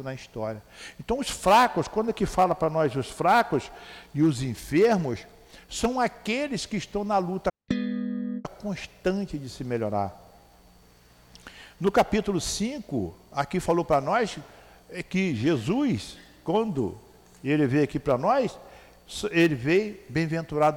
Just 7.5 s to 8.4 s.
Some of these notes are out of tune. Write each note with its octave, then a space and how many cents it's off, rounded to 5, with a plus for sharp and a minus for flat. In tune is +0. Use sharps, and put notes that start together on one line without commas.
G#3 -30 B3 -5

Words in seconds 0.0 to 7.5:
na história. Então, os fracos, quando é que fala para nós os fracos e os enfermos, são aqueles que estão na luta